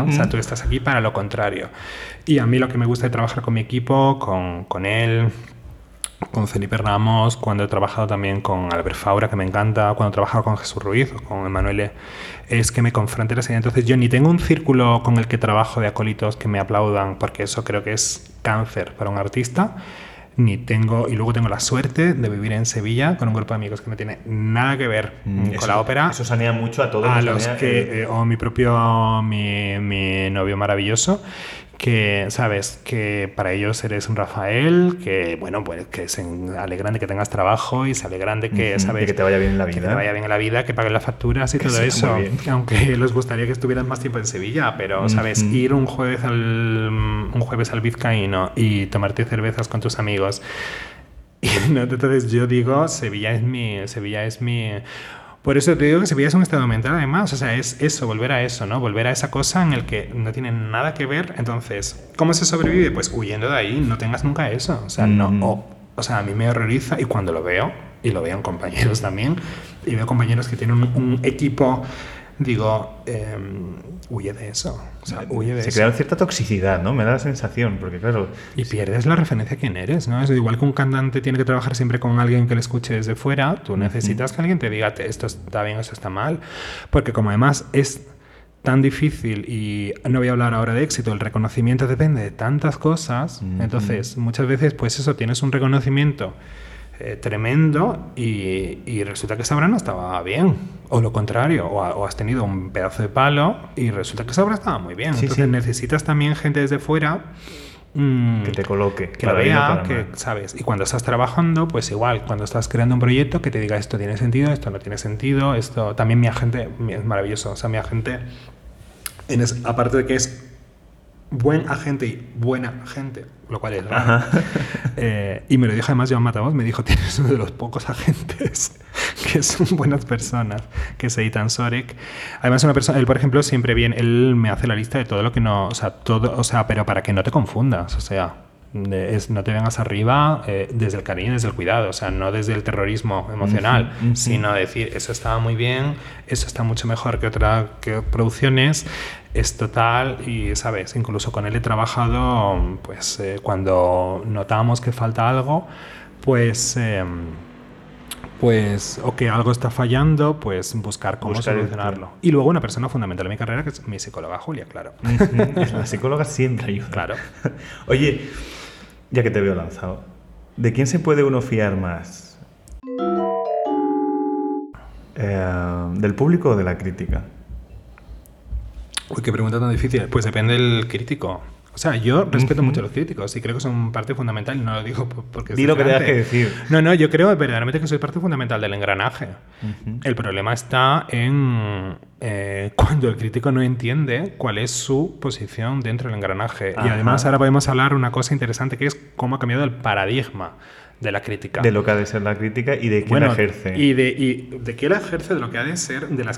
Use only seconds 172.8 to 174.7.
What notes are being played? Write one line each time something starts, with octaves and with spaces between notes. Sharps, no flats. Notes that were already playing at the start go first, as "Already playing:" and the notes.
C4 B4
G3 E4 F4 F5 E6
A#4 E5 F#5 B5
A4 D5 D#5 F5
C#4 D4 F#4 G#4 G#5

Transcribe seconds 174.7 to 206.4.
Eh, ¿Del público o de la crítica? Uy, qué pregunta tan difícil. Pues depende del crítico. O sea, yo respeto mucho a los críticos y creo que son parte fundamental, no lo digo por- porque... Di lo que tengas que decir. No, no, yo creo verdaderamente que soy parte fundamental del engranaje. El problema está en eh, cuando el crítico no entiende cuál es su posición dentro del engranaje. Y además ahora podemos hablar una cosa interesante que es cómo ha cambiado el paradigma de la crítica. De lo que ha de ser la crítica y de quién Bueno, la ejerce. Y de, y de quién la ejerce, de lo que ha de ser, de las